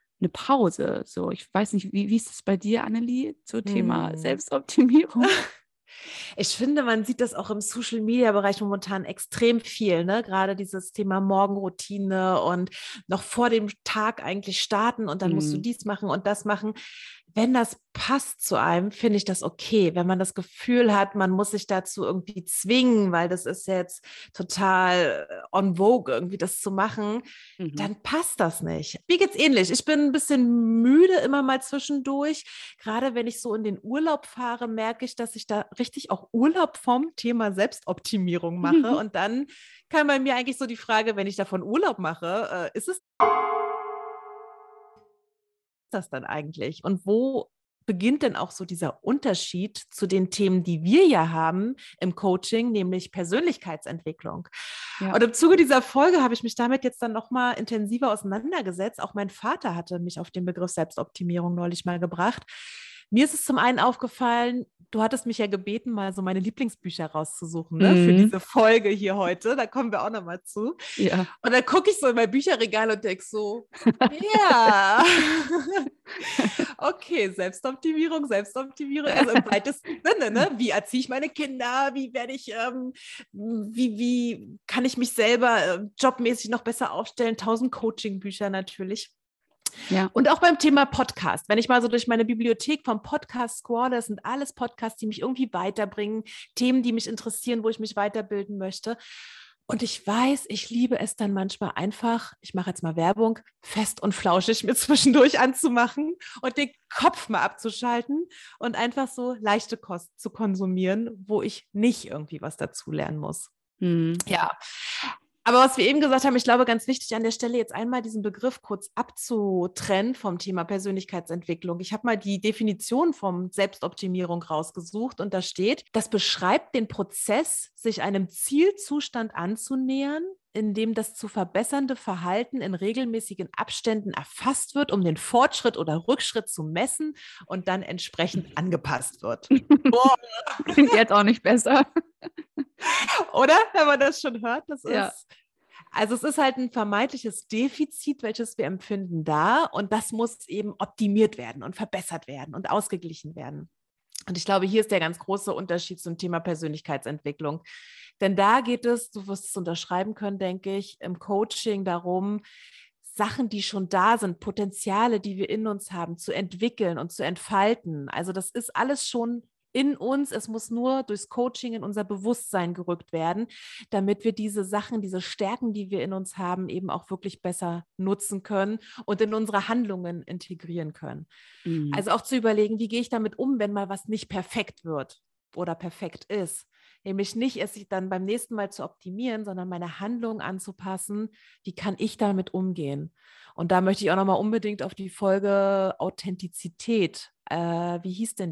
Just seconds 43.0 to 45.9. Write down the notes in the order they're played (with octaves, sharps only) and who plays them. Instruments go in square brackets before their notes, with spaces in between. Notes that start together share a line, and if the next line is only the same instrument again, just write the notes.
[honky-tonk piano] G#4 A4 F5 F#5 C6 C#6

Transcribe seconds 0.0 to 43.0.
eine Pause. So, ich weiß nicht, wie, wie ist es bei dir, Annelie, zum Thema hm. Selbstoptimierung? Ich finde, man sieht das auch im Social Media Bereich momentan extrem viel, ne? Gerade dieses Thema Morgenroutine und noch vor dem Tag eigentlich starten und dann mhm. musst du mhm. dies machen und das machen wenn das passt zu einem, finde ich das okay. Wenn man das Gefühl hat, man muss sich dazu irgendwie zwingen, weil das ist jetzt total äh, on vogue, irgendwie das zu machen, mhm. dann passt das nicht. Mir geht's ähnlich. Ich bin ein bisschen müde immer mal zwischendurch. Gerade wenn ich so in den Urlaub fahre, merke ich, dass ich da richtig auch Urlaub vom Thema Selbstoptimierung mache. Mhm. Und dann kann bei mir eigentlich so die Frage, wenn ich davon Urlaub mache, äh, ist es